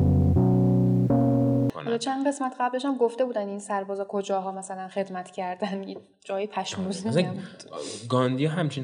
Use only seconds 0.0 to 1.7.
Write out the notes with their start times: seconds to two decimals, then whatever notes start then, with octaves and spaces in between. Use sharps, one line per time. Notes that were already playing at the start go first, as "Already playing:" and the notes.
Already playing: F2 C#3 F#3 B3
0.35 B2 F#3 C#4
1.09 B2 A#3 C#4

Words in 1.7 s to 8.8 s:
بکنه چند قسمت قبلش هم گفته بودن این سربازا کجاها مثلا خدمت کردن جای پشموز مثلا نمی‌دونم. گاندی همچین